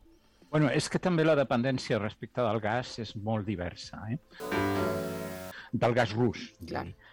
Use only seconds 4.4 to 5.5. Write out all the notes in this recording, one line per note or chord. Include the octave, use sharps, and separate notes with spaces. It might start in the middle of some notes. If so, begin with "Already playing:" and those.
Already playing: D3 F#3 B3 E4
G2
F#2 E3 A3 C#4 E4